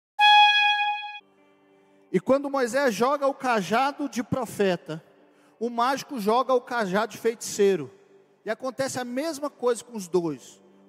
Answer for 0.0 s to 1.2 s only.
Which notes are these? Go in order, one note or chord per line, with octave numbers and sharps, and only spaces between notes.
G#5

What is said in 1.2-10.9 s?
E quando Moisés joga o cajado de profeta, o mágico joga o cajado de feiticeiro. E acontece a mesma coisa com os dois.